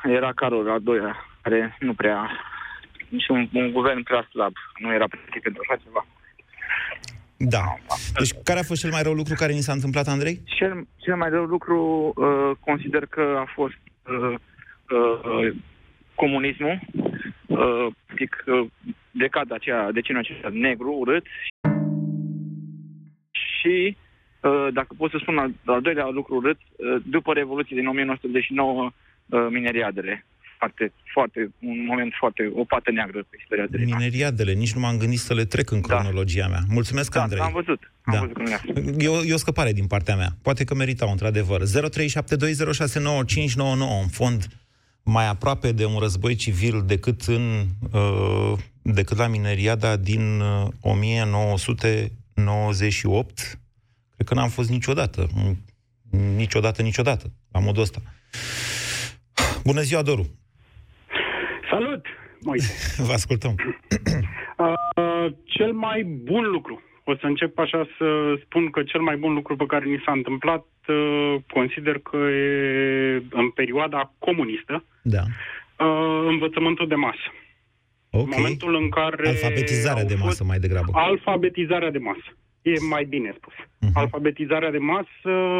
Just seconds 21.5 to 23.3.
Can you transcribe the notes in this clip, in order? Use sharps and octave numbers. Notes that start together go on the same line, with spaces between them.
D#3 G#3 D4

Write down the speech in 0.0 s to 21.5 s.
era Carol al doilea, care nu prea, nici un, un guvern prea slab, nu era pregătit pentru așa ceva. Da. Deci care a fost cel mai rău lucru care ni s-a întâmplat, Andrei? Cel, cel mai rău lucru uh, consider că a fost uh, uh, comunismul, uh, pic, uh, decada aceea, decenul acesta negru, urât